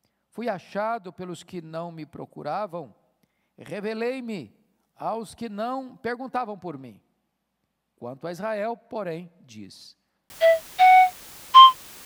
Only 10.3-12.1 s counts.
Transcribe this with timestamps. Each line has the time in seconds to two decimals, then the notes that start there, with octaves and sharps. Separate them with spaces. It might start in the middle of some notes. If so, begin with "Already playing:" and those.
10.41 E5
10.79 F#5
11.54 C6